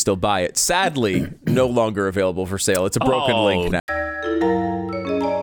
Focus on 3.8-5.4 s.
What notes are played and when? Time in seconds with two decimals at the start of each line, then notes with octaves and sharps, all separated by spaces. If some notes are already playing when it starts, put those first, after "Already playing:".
3.88 D#2 D5 E6 G#6 A#6
4.23 E4 F4 A4
4.41 G2 F#3 A#4 F5 G5 A#5
4.89 C#5 E6
5.05 C#4 G#4 D#5
5.21 D5 G#5 A#5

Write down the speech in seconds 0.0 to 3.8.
still buy it. Sadly, no longer available for sale. It's a broken Oh, link now.